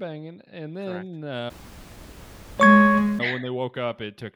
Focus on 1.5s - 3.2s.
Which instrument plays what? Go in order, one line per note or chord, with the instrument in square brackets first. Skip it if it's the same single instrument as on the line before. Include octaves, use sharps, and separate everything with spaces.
[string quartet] G#3 [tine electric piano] C#5 C#6 G#6